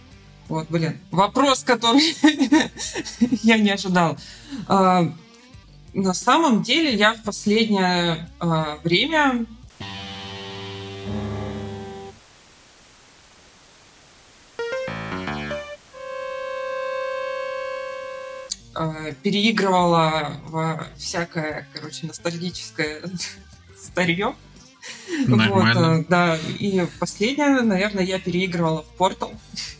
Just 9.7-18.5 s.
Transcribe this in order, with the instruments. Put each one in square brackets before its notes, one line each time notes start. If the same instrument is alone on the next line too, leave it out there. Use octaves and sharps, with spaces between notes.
[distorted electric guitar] G4 B4
[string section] D2 G#2
[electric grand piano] A#4
C5
A1
F#2
D2
D5
[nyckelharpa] C5 C#5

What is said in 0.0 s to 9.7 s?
Вот, блин. Вопрос, который я не ожидал. А, на самом деле я в последнее а, время